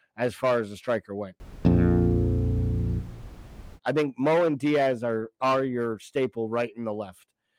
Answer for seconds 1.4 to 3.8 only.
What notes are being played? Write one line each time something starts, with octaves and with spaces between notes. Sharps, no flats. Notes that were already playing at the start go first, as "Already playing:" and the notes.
A#1 F2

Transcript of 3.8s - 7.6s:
I think Mo and Diaz are are your staple right and the left.